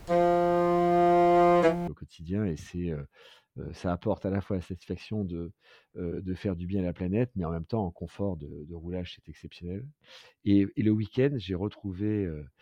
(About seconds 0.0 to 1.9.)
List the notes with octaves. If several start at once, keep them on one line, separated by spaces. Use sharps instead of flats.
F3
E3
F3